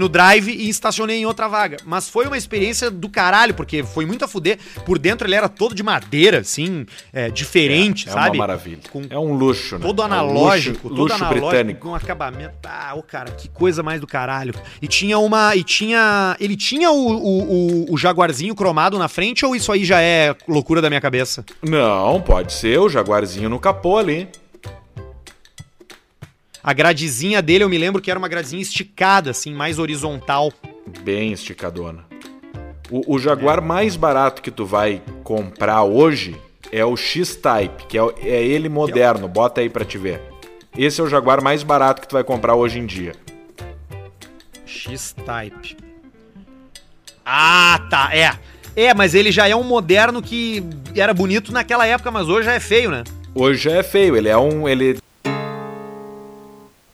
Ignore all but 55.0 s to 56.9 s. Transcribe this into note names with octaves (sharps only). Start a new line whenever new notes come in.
C#3 G#3 A4